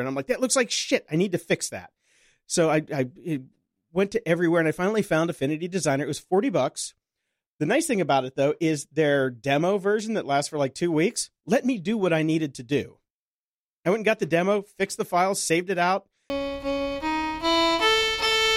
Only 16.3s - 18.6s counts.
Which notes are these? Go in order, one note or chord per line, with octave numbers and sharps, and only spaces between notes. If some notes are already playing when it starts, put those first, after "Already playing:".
Already playing: C#4
C#4
D#4
E4
A4
A4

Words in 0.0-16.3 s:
And I'm like, that looks like shit. I need to fix that. So I, I went to everywhere and I finally found Affinity Designer. It was 40 bucks. The nice thing about it though is their demo version that lasts for like two weeks let me do what I needed to do. I went and got the demo, fixed the files, saved it out.